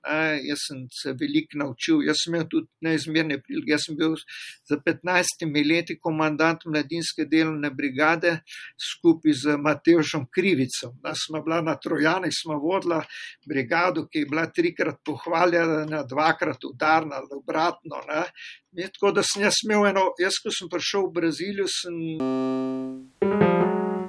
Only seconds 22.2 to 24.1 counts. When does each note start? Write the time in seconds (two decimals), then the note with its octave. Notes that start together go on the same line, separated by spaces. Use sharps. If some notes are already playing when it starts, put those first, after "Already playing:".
Already playing: C3
23.22 G3
23.31 G#3
23.41 F3 G3
23.60 F#3 G#3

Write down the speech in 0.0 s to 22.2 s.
Ne. Jaz sem se veliko naučil, jaz sem imel tudi neizmerne prilike. Jaz sem bil za 15 leti komandant mladinske delovne brigade skupaj z Mateošom Krivicom. Da smo bila na Trojani, smo vodila brigado, ki je bila trikrat pohvaljena, dvakrat udarna, obratno. Ne. Tako da sem jaz imel eno, jaz ko sem prišel v Brazilijo, sem